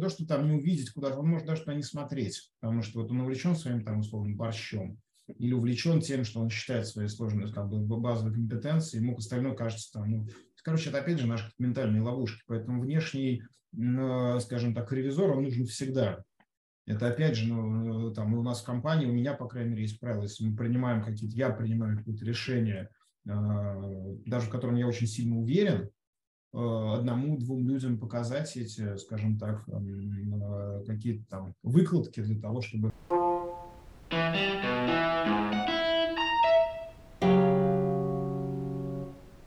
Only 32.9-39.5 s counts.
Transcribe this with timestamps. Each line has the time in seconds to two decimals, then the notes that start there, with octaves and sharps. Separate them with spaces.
33.10 F3
34.12 E3
34.34 G3
34.63 B2
34.88 E3
35.26 G#2
35.53 F#5
35.68 E4
36.18 A#5
36.44 E5
37.22 C#3 F#3 G4 F5 G5